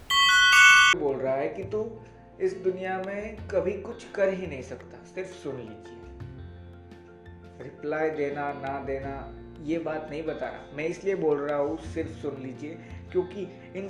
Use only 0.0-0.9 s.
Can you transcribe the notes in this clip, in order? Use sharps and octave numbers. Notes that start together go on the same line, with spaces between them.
C#6 B6 G7
F#6 G7
D6 F#6 C#7 E7 F7 G7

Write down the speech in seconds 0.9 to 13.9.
बोल रहा है कि तू इस दुनिया में कभी कुछ कर ही नहीं सकता, सिर्फ़ सुन लीजिए। रिप्लाई देना, ना देना, ये बात नहीं बता रहा। मैं इसलिए बोल रहा हूँ, सिर्फ़ सुन लीजिए, क्योंकि इन